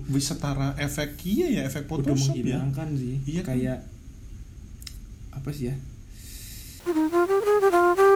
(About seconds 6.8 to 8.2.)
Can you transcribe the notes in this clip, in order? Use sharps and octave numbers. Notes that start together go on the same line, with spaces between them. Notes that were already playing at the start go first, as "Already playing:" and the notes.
F4
D#4
F4
G4
A#4
G#4
G4
F4
G4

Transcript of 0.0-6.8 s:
Wis setara efek iya ya efek udah Photoshop ya. menghilangkan sih. Iya. Kan? kayak apa sih ya